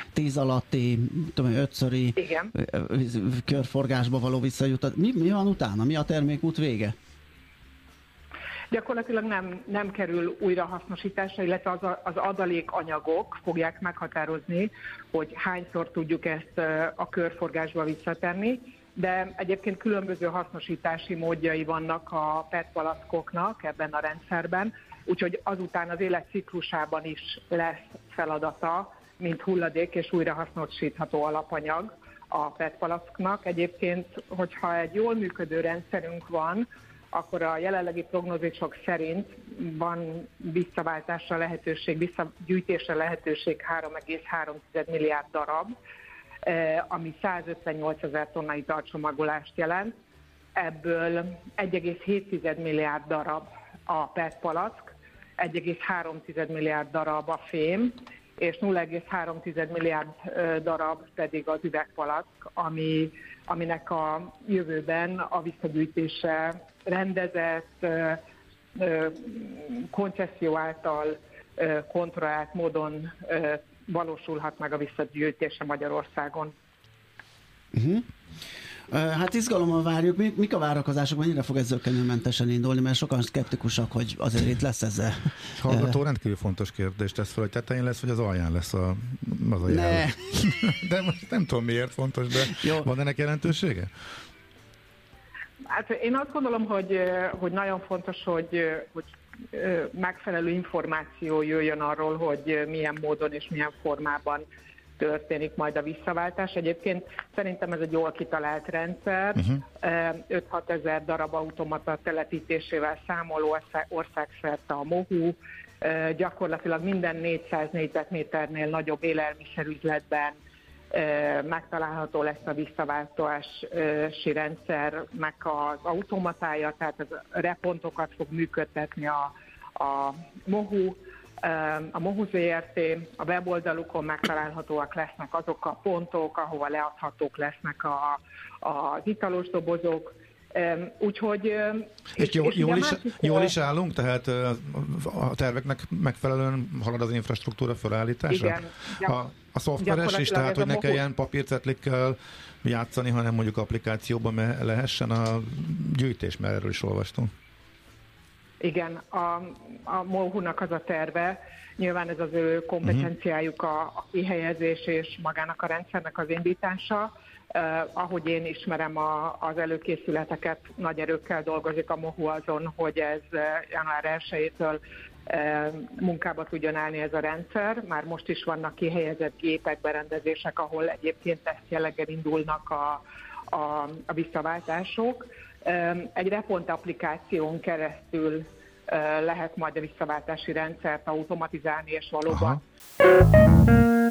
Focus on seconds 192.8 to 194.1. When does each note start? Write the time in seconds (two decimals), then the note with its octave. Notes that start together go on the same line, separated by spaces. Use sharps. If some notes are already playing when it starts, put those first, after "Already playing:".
193.00 F#4 C5 C#5
193.20 G#1
193.34 C2 G#2 A3 D#5
193.47 E2
193.68 A#3